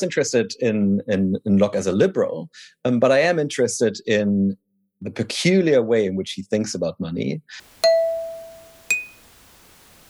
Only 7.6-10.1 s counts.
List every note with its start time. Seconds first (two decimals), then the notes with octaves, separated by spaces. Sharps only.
7.84 E5
8.91 D#7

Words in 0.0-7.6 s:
interested in in, in Locke as a liberal, um, but I am interested in the peculiar way in which he thinks about money